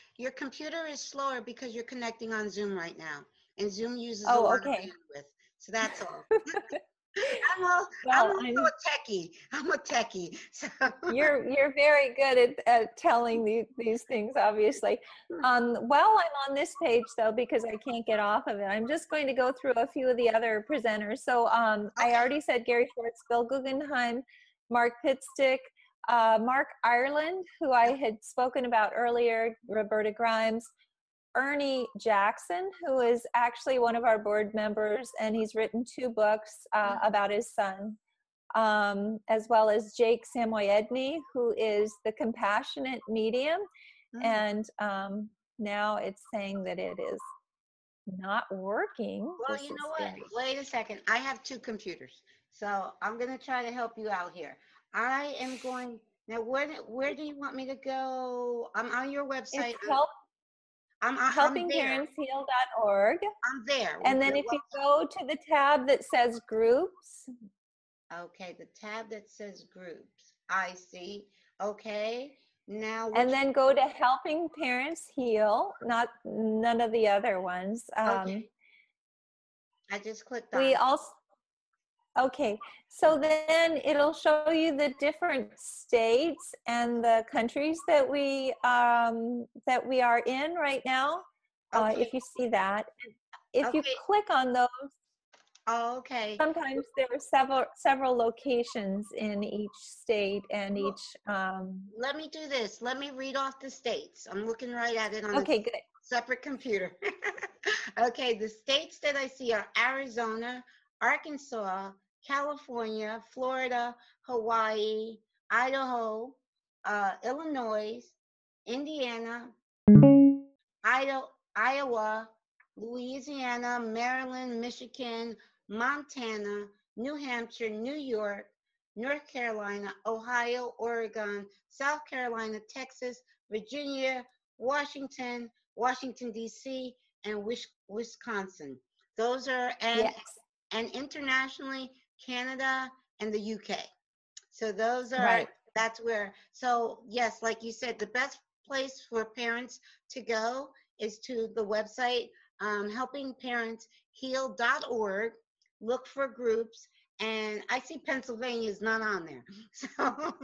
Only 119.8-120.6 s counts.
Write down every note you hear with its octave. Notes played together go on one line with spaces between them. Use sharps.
G#3
D3
C#4